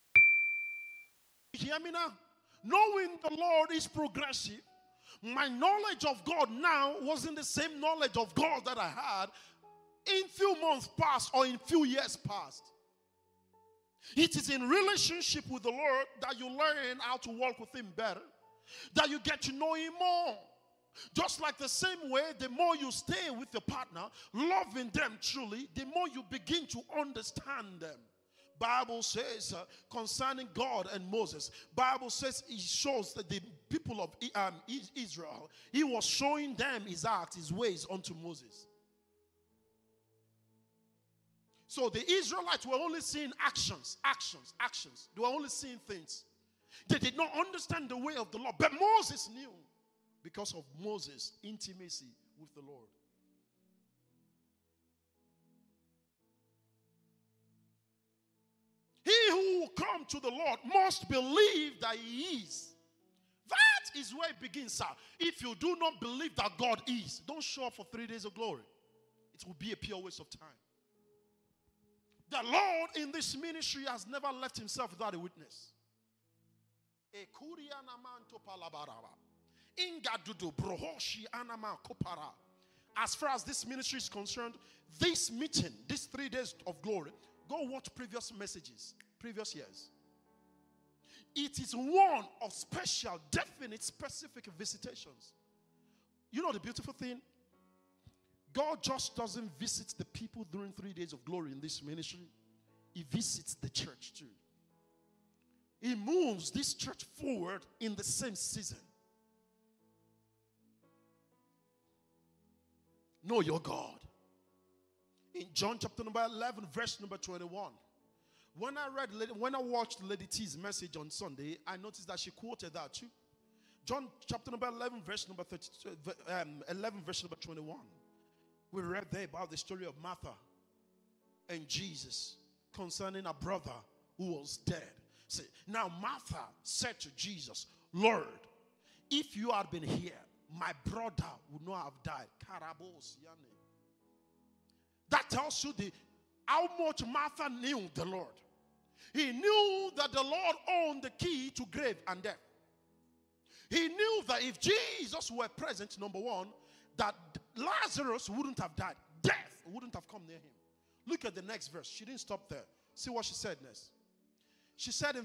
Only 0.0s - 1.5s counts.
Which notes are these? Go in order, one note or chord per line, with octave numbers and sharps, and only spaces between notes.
D7